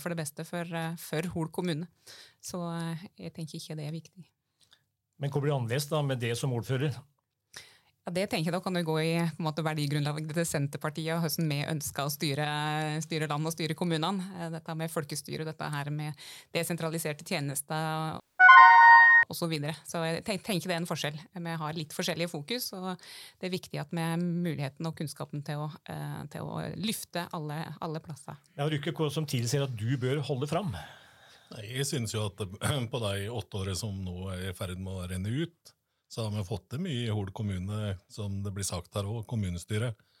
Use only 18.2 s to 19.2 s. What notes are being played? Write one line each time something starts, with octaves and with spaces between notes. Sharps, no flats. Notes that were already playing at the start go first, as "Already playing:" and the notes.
F#5
C6
A#5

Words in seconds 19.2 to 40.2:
osv. Så, videre. så jeg tenker det er en forskjell. Vi har litt forskjellige fokus, og det er viktig at vi har muligheten og kunnskapen til å, eh, til å lyfte alle, alle plasser. Ja, Rykke, hva som tilsier at du bør holde fram? Jeg synes jo at på de åtte årene som nå er i ferd med å renne ut, så har vi fått til mye i Hol kommune, som det blir sagt her òg. Kommunestyret